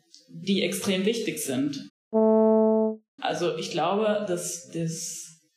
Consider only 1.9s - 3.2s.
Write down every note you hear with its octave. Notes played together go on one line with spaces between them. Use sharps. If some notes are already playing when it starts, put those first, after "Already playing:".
A3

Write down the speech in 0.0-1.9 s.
die extrem wichtig sind.